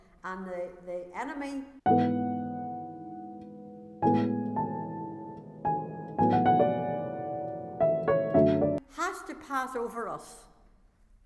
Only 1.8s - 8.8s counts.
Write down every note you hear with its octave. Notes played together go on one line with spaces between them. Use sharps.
G#2 E3 B3 F#5
A2 E3 G#3 B3 G#5
A5
G#5
A2 F#3 B3 G#5
F#5
F#5
D5
E5
C#5
F#2 D3 F#3 A3 E5
D5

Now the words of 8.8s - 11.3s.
has to pass over us